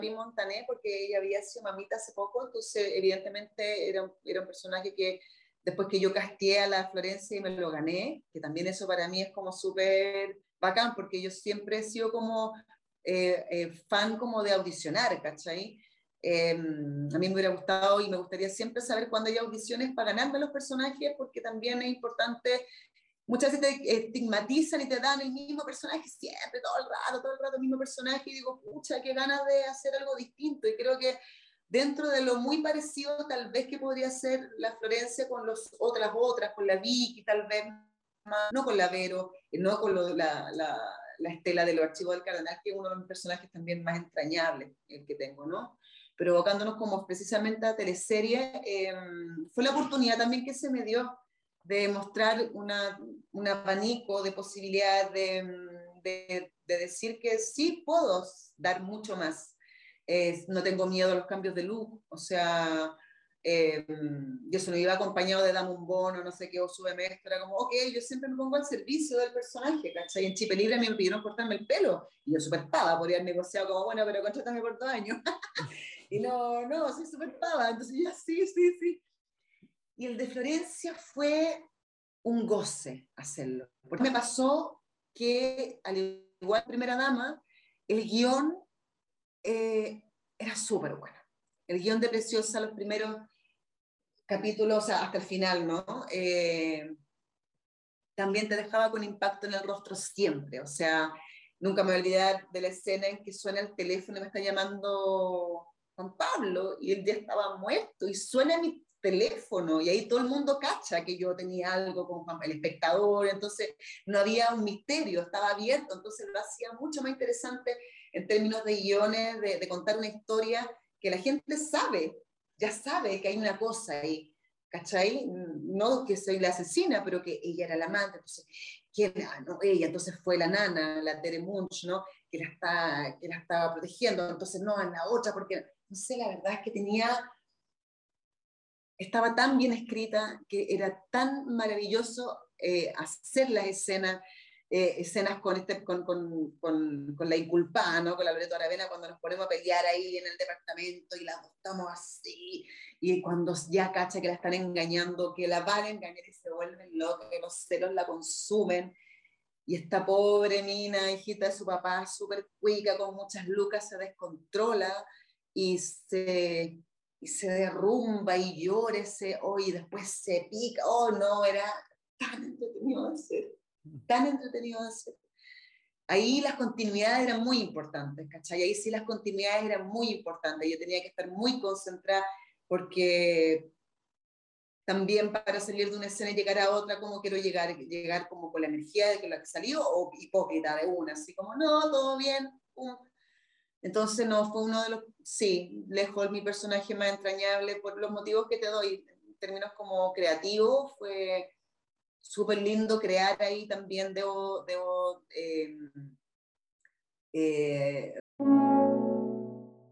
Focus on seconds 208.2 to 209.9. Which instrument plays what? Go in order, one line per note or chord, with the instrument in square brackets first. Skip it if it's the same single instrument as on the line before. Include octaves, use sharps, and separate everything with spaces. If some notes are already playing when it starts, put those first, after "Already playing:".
[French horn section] B2 A3 C#4